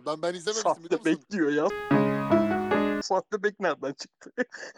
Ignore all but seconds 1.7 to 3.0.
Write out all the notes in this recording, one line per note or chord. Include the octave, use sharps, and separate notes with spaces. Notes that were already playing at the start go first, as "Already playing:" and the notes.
Already playing: G#4
C#3 G#3
G#2 E4
F#4
G#3 D4 G#4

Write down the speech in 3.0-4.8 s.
Sahte bek nereden çıktı?